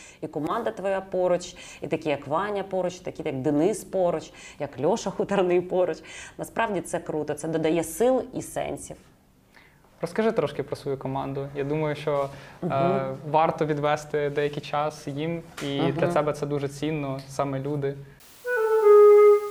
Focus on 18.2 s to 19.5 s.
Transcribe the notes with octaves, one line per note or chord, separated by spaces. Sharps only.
B4
A4
A4
G#4